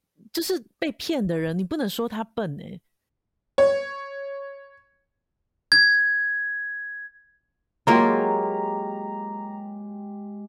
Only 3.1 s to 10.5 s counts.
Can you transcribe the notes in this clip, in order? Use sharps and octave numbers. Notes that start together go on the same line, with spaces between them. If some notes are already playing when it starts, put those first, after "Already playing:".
C#5
G#6
F#3 G#3 A#3 F4 G4 A#5